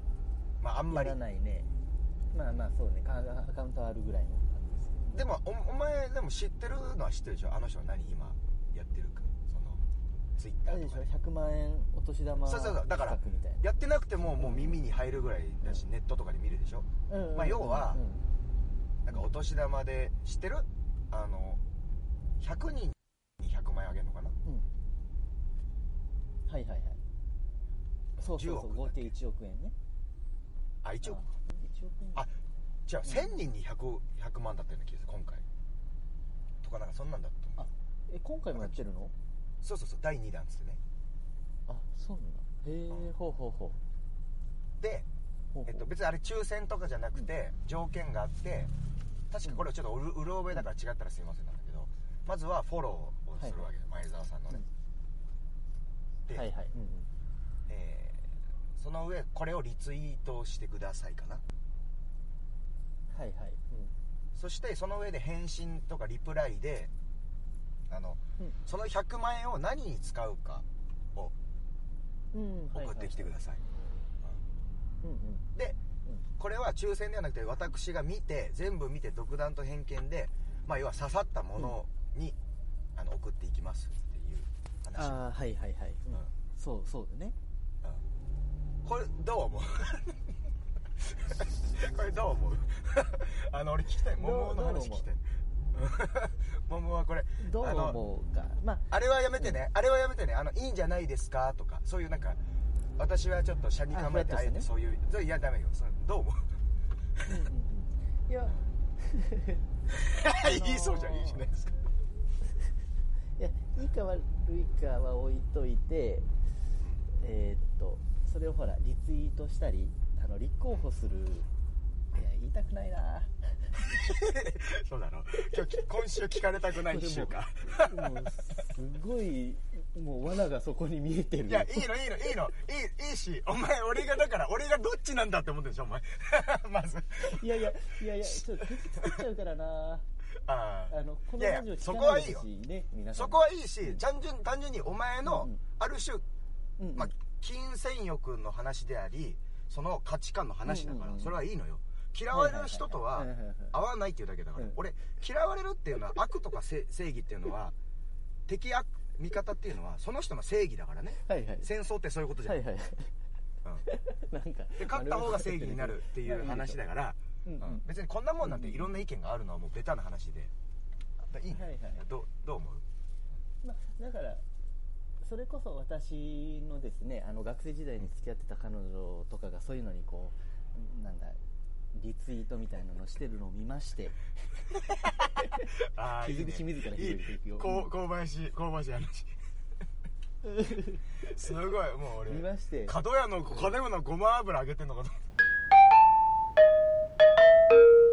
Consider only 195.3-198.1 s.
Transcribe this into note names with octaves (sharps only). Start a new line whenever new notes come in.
G#6
G5
A5
D#5
D#5
E5
A#4